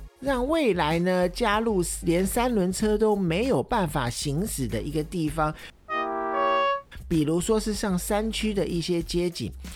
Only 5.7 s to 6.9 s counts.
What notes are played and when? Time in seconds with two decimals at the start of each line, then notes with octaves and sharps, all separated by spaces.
5.89 A#3 E4 G4 D#5
6.34 C#5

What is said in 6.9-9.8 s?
比如说是上山区的一些街景。